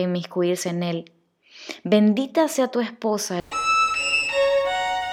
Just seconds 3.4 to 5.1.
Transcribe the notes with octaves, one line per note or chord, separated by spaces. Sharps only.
E6
E7 F7
C#5 A#5
F#5 A#5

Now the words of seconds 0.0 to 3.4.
inmiscuirse en él. Bendita sea tu esposa,